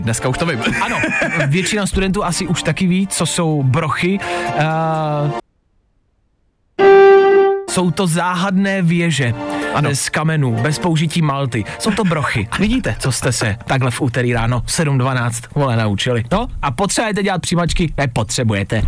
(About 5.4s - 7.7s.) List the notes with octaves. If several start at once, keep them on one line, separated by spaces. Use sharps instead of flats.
G4